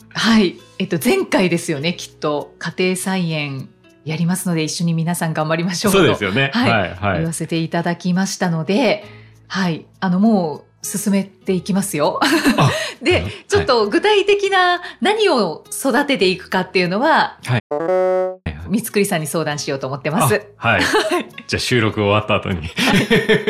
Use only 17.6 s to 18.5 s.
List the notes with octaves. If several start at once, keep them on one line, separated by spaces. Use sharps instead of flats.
D3
E3
F#3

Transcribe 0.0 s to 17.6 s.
はい。えっと、前回ですよね、きっと。家庭菜園やりますので、一緒に皆さん頑張りましょうと。そうですよね。はいはい。はい言わせていただきましたので、はい。あの、もう、進めていきますよ。ではい、ちょっと具体的な何を育てていくかっていうのは、はい。